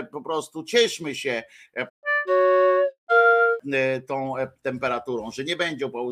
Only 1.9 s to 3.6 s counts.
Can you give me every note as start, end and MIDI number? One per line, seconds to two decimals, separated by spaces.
2.06 2.20 74
2.28 2.80 66
2.28 2.85 73
3.10 3.53 70
3.10 3.49 77